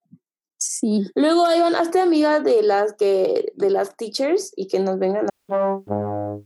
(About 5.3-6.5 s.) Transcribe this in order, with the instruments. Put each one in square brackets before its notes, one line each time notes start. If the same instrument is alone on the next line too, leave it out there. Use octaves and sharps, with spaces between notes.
[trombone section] G3
G#2